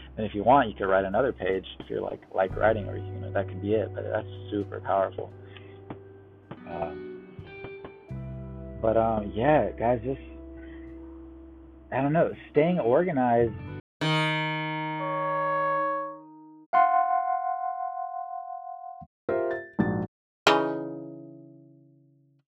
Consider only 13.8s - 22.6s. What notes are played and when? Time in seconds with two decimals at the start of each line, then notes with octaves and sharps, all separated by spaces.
14.01 D#3
15.01 C#5
16.73 F5 F#5 C6
19.29 F4 G4 A#4 C5 E5
19.51 A6
19.79 A#1 G#2 F#4 A6
20.47 C#3 E3 D#4